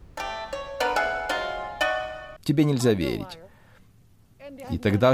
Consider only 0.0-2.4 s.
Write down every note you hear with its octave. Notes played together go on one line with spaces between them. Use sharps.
A3 G4
C#5
D3 B3 A#4 B4
G#4 E5 F#5
F#3 G#3 F4
D5 D#5 F#5 C#6